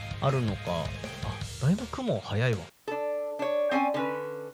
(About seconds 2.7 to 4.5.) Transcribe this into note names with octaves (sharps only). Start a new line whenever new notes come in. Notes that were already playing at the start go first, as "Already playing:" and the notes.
D4 A4
D4 C#5
C4 C#4 D5 G5 G#5
D3 C#4 B4